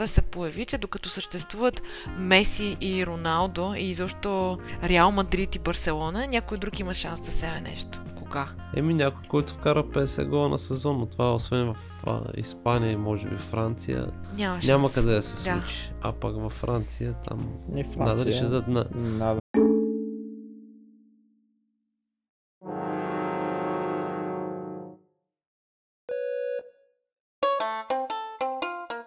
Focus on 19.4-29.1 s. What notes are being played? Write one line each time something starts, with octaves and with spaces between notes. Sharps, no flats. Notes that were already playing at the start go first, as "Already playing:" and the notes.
A3 C#4 D4 G#4 A4
F2 G#2 C3 D#3 F3 F#3
B4 C#5
C#5
A3
C4
A4
C4
F4
A#3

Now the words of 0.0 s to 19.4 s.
да се появи, че докато съществуват Меси и Роналдо и изобщо Реал Мадрид и Барселона, някой друг има шанс да вземе нещо. Кога? Еми някой, който вкара 50 гола на сезон, но това освен в а, Испания и може би Франция, Няма шанс. няма къде да се Да. случи. А пък във Франция там Не Франция. надали ще дадат на, Нада,